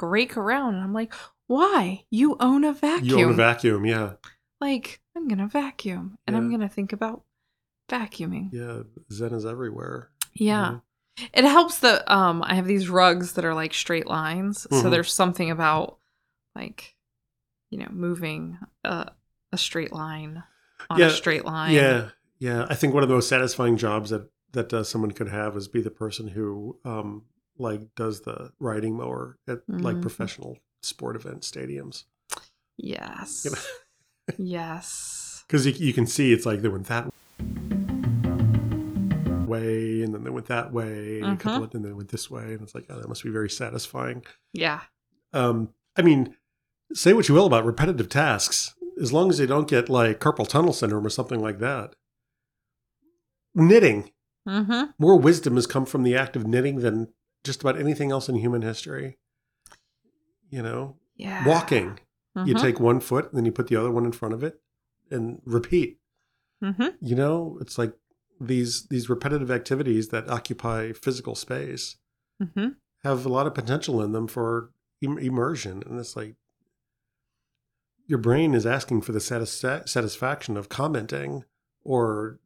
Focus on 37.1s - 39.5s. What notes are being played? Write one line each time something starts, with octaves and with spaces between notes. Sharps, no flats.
D1
D2
G3
C4
A#2
F2
A2
D4
D#4
G3
D#3
F2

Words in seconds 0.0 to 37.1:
rake around. And I'm like, why? You own a vacuum. You own a vacuum, yeah. like I'm gonna vacuum and I'm gonna think about vacuuming. Yeah, Zen is everywhere. Yeah. It helps that um I have these rugs that are like straight lines. So Mhm. there's something about like you know, moving a, a straight line on Yeah, a straight line. Yeah, yeah. I think one of the most satisfying jobs that that uh, someone could have is be the person who um like does the riding mower at like Mhm. professional sport event stadiums. Yes. You know? yes. Because you, you can see it's like they went that